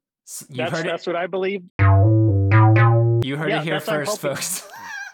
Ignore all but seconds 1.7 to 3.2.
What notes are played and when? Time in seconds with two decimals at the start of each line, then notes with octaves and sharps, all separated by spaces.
1.79 G2
2.02 A2
2.28 G2
2.51 A2
2.76 A#2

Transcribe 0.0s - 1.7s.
So you that's, heard that's it, what I believe.